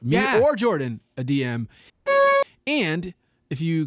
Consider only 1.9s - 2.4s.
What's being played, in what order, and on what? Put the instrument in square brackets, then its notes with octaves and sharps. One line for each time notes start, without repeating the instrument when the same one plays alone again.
[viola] C#5